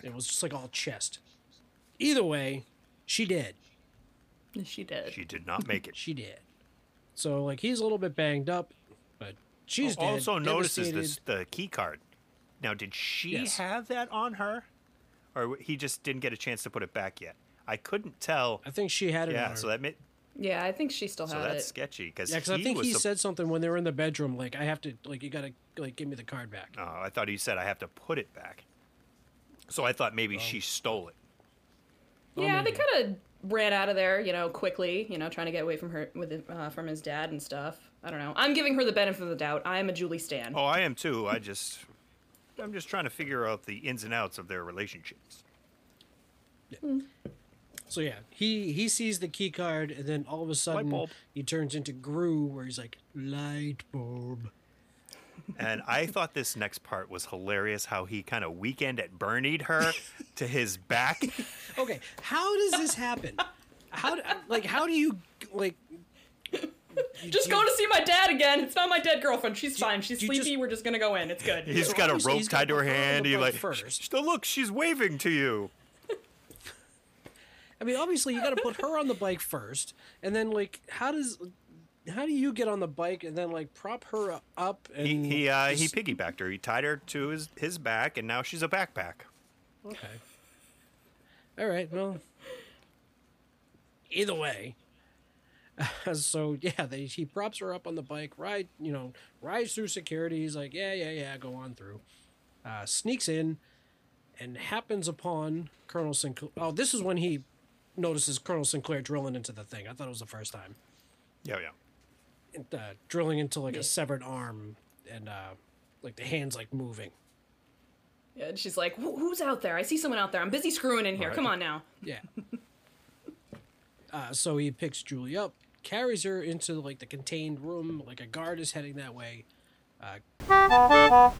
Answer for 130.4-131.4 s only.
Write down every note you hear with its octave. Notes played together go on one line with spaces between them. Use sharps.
G4
B3 A5
D4 A4 A5
B3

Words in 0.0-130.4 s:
It was just like all chest. Either way, she did. She did. She did not make it. She did. So like he's a little bit banged up, but she's oh, dead. also notices this the key card. Now, did she Yes. have that on her, or he just didn't get a chance to put it back yet? I couldn't tell. I think she had it. on Yeah, her. so that made, yeah, I think she still has it. so that's sketchy because yeah, because I think was he sup- said something when they were in the bedroom, like I have to, like you gotta, like give me the card back. Oh, I thought he said I have to put it back. So I thought Oh. maybe she stole it. yeah, they kind of ran out of there, you know, quickly. You know, trying to get away from her with uh, from his dad and stuff. I don't know. I'm giving her the benefit of the doubt. I am a Julie Stan. Oh, I am too. I just, I'm just trying to figure out the ins and outs of their relationships. So yeah, he he sees the key card, and then all of a sudden he turns into Gru, where he's like light bulb. And I thought this next part was hilarious. How he kind of weekend at Bernie'd her to his back. Okay, how does this happen? How do, like how do you like? just going to see my dad again. It's not my dead girlfriend. She's fine. She's sleepy. just- We're just gonna go in. It's good. He's got a rope tied to her put her on hand. He like, first. "Sh- look, she's waving to you. I mean, obviously you got to put her on the bike first, and then like how does how do you get on the bike and then like prop her up and He he uh, he piggybacked her. He tied her to his his back, and now she's a backpack. Okay. All right. Well, either way. so yeah, they, he props her up on the bike, ride, you know, rides through security. He's like, yeah, yeah, yeah, go on through. Uh, sneaks in, and happens upon Colonel Sinclair. Oh, this is when he notices Colonel Sinclair drilling into the thing. I thought it was the first time, Yeah, yeah. uh, drilling into like a severed arm, and uh, like the hands like moving. Yeah, and she's like, "Who's out there? I see someone out there. I'm busy screwing in here. Right. Come on now." Yeah. uh, so he picks Julie up, carries her into like the contained room, like a guard is heading that way. Uh,